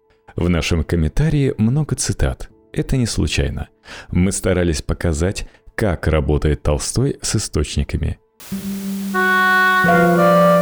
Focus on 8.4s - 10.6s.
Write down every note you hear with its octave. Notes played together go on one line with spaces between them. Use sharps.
G3
F#4
F3 B4 F5
D5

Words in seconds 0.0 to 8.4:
В нашем комментарии много цитат– это не случайно. Мы старались показать, как работает Толстой с источниками.